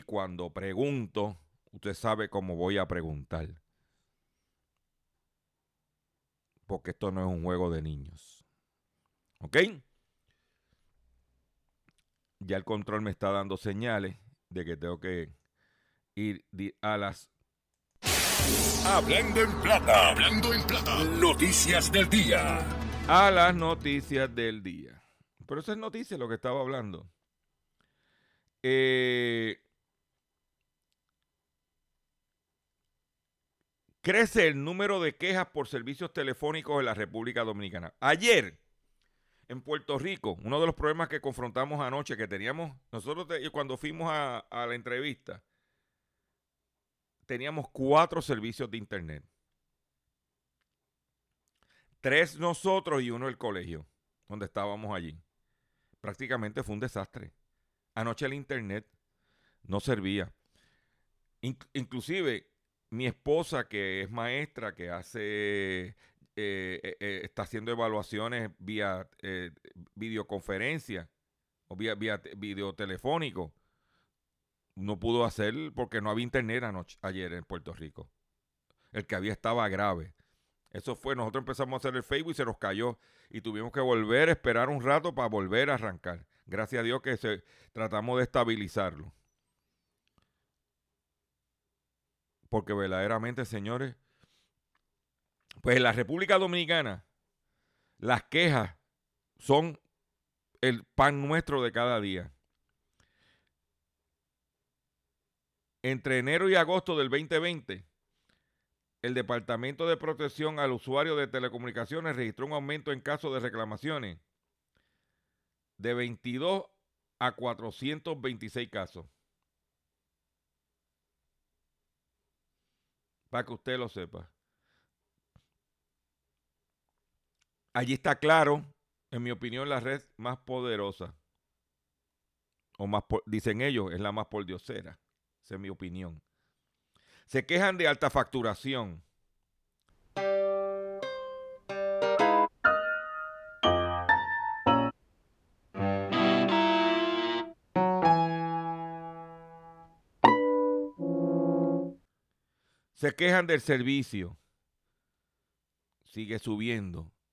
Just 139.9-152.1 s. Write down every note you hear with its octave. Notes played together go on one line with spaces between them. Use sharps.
G3 G4
C5
G3
G3 A#4
G#3 D#4 E4 G#4 B4 F5
D#5 D#6 F6 F#6 A6
F2 D#5 D6 F#7 G7
A5 A#5 A6
A#1 C#4 A#5 E6 D#7 F#7
G2 G3
B2 G3 E4
E4 F4 A#5
F#3
E3 G#5
D4 B4 A#5 B5
E3 F3 C#4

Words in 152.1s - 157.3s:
Se quejan del servicio. Sigue subiendo